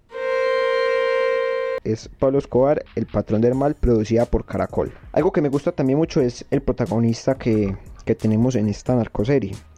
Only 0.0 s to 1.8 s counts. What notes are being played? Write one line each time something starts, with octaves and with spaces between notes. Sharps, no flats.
A#4 C5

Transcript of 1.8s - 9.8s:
es Pablo Escobar, El Patrón del Mal, producida por Caracol. Algo que me gusta también mucho es el protagonista que, que tenemos en esta narcoserie.